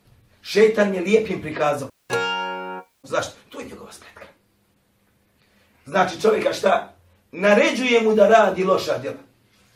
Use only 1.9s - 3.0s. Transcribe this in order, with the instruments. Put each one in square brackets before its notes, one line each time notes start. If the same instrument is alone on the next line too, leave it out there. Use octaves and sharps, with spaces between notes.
[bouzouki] F#3 C#4 A#4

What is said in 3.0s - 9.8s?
Zašto? To je njegova spletka. Znači čovjeka šta? Naređuje mu da radi loša djela.